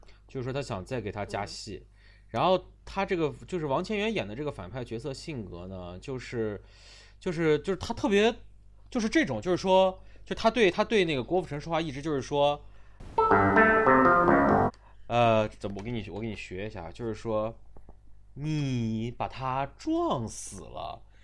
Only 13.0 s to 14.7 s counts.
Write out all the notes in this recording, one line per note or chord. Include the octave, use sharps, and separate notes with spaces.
A4
G2
A3
C3
F3
C#2
G1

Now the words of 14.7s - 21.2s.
呃，怎么我给你我给你学一下，就是说，你把他撞死了，